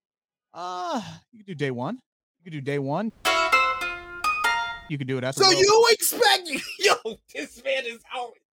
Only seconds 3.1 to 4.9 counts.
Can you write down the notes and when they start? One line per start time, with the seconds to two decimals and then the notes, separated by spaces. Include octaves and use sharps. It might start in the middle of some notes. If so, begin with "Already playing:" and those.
3.25 E4 F#4 E5 F5
3.52 C5 F#5 E6
3.81 F4
4.24 D#6
4.44 F5 A#5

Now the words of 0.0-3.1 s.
Uh, you could do day one. You could do day one.